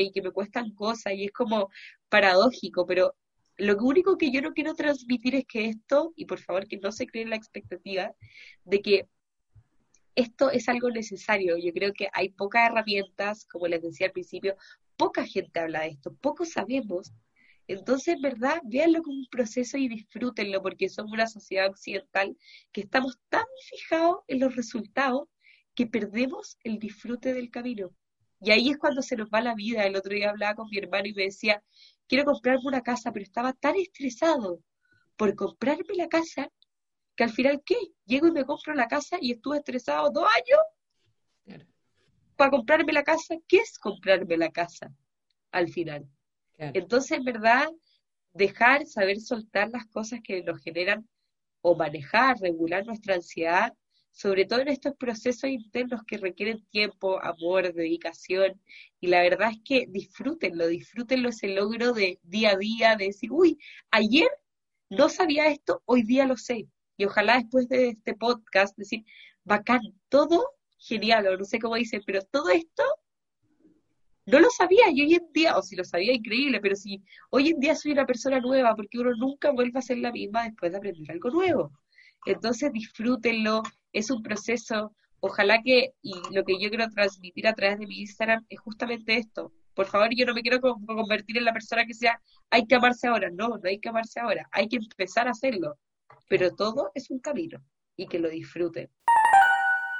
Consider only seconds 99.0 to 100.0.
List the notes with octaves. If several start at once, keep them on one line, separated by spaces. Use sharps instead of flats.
A#5
A5
A#5
G5
F#6